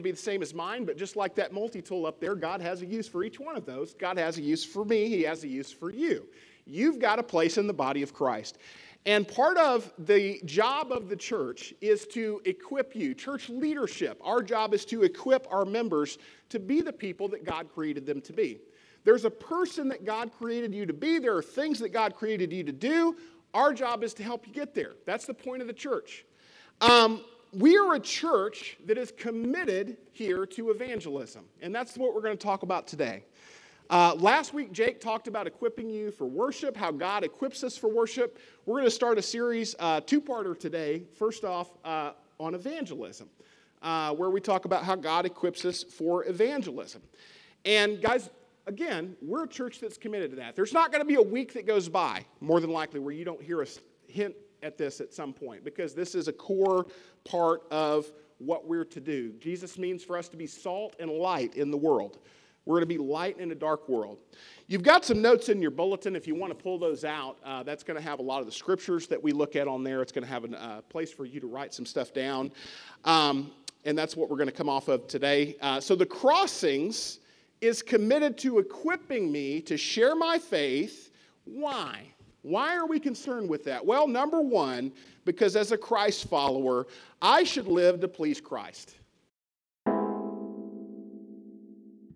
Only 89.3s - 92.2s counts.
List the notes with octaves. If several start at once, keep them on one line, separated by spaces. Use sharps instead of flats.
G#3 A3 B3 C4 E4 G4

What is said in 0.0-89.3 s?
be the same as mine, but just like that multi tool up there, God has a use for each one of those. God has a use for me, He has a use for you. You've got a place in the body of Christ. And part of the job of the church is to equip you, church leadership. Our job is to equip our members to be the people that God created them to be. There's a person that God created you to be, there are things that God created you to do. Our job is to help you get there. That's the point of the church. Um, we are a church that is committed here to evangelism, and that's what we're going to talk about today. Uh, last week, Jake talked about equipping you for worship, how God equips us for worship. We're going to start a series, uh, two parter today. First off, uh, on evangelism, uh, where we talk about how God equips us for evangelism. And guys, again, we're a church that's committed to that. There's not going to be a week that goes by, more than likely, where you don't hear us hint at this at some point, because this is a core part of what we're to do. Jesus means for us to be salt and light in the world. We're going to be light in a dark world. You've got some notes in your bulletin. If you want to pull those out, uh, that's going to have a lot of the scriptures that we look at on there. It's going to have a uh, place for you to write some stuff down. Um, and that's what we're going to come off of today. Uh, so the crossings is committed to equipping me to share my faith. Why? Why are we concerned with that? Well, number one, because as a Christ follower, I should live to please Christ.